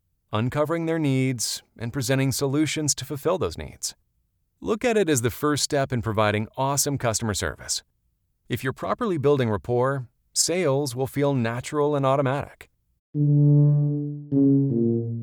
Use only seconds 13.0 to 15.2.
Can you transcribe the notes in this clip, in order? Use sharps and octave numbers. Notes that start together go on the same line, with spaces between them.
D3
C#3
A#2